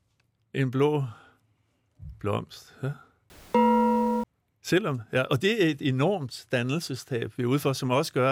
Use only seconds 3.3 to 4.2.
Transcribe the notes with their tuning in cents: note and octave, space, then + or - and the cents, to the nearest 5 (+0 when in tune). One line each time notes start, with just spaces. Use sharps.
A3 +40 B4 -5 A#5 +35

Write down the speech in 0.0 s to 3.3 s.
en blå blomst. Ja.